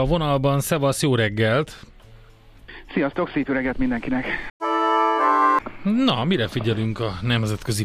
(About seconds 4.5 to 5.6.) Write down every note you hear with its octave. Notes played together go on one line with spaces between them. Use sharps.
E4 A4 D5
D4 G4 C5 E5